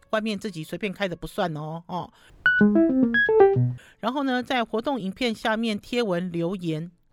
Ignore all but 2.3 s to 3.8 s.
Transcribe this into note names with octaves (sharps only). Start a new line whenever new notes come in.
F#6
G#3
E4
C4
A#3
G#6
A4
G4
B2